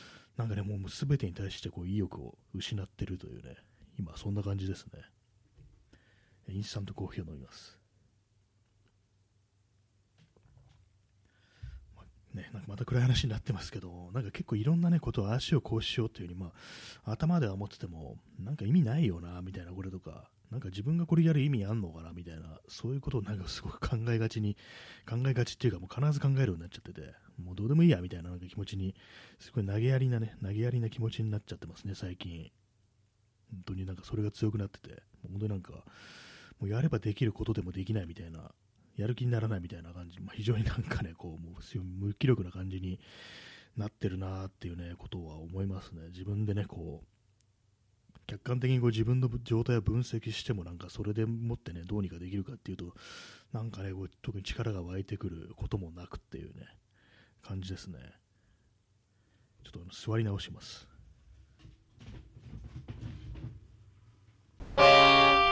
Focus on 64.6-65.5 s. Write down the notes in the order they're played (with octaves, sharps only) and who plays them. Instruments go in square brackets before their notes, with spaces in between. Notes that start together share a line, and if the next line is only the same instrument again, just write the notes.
[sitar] C#3 G#3 C#4 [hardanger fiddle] G4 F5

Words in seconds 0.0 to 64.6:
なんかね、もう全てに対してこう意欲を失ってるというね、今そんな感じですね。インスタントコーヒーを飲みます。なんかまた暗い話になってますけど、なんか結構いろんなね、ことを足をこうしようっていうふうに、まあ、頭では思ってても、なんか意味ないよな、みたいなこれとか、なんか自分がこれやる意味あんのかな、みたいな、そういうことをなんかすごく考えがちに、考えがちっていうかもう必ず考えるようになっちゃってて、もうどうでもいいや、みたいななんか気持ちに、すごい投げやりなね、投げやりな気持ちになっちゃってますね、最近。本当になんかそれが強くなってて、本当になんか、もうやればできることでもできないみたいなやる気にならないみたいな感じ、まあ、非常になんかね、こう、もう無気力な感じになってるなっていうね、ことは思いますね。自分でね、こう、客観的にこう自分の状態を分析してもなんかそれでもってね、どうにかできるかっていうと、なんかね、こう特に力が湧いてくることもなくっていうね、感じですね。ちょっと座り直します。